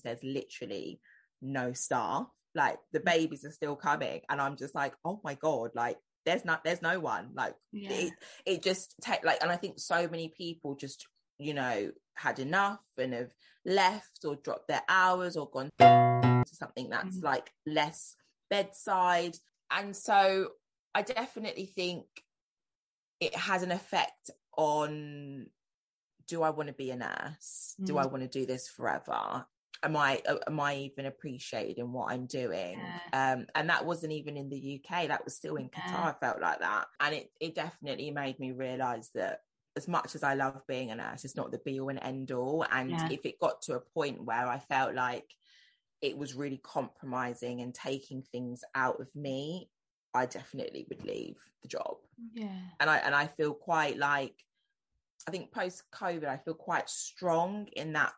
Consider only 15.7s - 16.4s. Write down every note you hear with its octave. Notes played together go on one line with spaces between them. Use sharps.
B2 F5
B2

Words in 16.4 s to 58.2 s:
to something that's Mhm. like less bedside, and so I definitely think it has an effect on do I want to be a nurse? Do Mm. I want to do this forever? Am I am I even appreciated in what I'm doing? Yeah. Um, and that wasn't even in the UK. That was still in Qatar. Yeah. I felt like that, and it it definitely made me realize that as much as I love being a nurse, it's not the be all and end all. And Yeah. if it got to a point where I felt like it was really compromising and taking things out of me, I definitely would leave the job yeah. and I and I feel quite like I think post COVID I feel quite strong in that